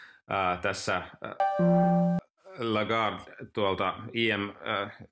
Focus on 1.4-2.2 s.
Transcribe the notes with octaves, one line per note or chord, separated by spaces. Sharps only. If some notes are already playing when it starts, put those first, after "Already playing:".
Already playing: D5 G5
F3
F3